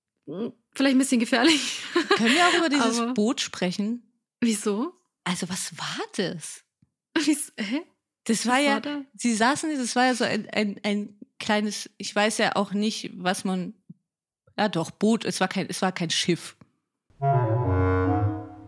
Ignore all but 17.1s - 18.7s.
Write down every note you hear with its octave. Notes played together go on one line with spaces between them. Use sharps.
C#3
B2
A2
B2
F#2
G#2